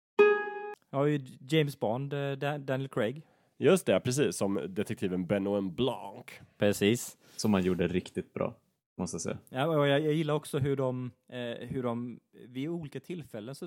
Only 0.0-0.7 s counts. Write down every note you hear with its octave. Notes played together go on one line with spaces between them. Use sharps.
G#4